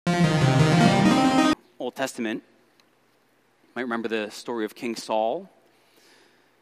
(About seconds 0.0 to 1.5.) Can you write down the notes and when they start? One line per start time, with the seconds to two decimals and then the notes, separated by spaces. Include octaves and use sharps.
0.07 F3
0.24 D#3
0.41 C3
0.59 D#3
0.72 F3
0.81 A#3
0.86 G3
1.05 D#4
1.11 C4
1.38 D#4